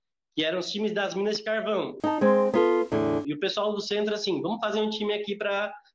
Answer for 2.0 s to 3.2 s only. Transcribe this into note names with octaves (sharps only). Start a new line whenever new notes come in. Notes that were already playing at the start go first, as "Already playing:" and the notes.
D#4 A5
G#3 C4
B3 F4 A4
E2 A2 D3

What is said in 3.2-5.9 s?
E o pessoal do centro, assim, vamos fazer um time aqui para